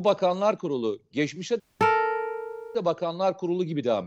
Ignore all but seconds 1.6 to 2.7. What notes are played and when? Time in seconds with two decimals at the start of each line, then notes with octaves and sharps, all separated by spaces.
1.81 A4 A#4